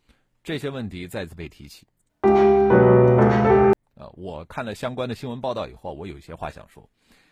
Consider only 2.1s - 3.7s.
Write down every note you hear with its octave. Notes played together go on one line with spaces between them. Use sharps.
C#2 G4
B2 F#3 B4
C#2 A4
A4
G4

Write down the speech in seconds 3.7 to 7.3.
啊，我看了相关的新闻报道以后，我有一些话想说。